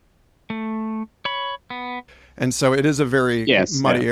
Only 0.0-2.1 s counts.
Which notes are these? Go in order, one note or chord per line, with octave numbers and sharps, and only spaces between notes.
A3
C#5 B5
B3